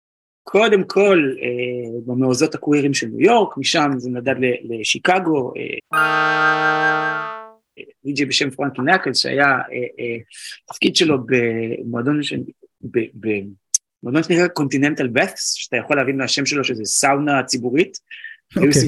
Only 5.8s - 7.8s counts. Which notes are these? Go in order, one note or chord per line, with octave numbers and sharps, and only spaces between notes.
D#3 A3 D#6 F6 G6